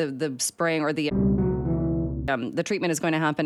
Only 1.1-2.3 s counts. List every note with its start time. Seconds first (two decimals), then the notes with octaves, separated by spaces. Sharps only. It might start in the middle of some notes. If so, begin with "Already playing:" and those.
1.11 C#2 B2 G3
1.38 F#3
1.65 E3